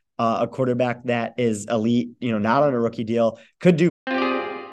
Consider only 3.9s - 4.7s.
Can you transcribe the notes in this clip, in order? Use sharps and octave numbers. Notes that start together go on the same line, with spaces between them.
C4 F4 G4 G#4 D5